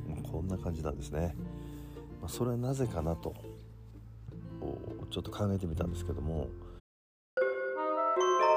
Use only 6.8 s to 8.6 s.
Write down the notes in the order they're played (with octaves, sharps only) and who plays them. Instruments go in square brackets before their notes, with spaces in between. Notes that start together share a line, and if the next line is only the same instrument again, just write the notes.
[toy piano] G4 C5
[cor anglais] D#4
E5
[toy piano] F#4 C#6 [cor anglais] C5
[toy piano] A4 D#5 A#5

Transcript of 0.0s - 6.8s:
こんな感じなんですね、それはなぜかなとちょっと考えてみたんですけども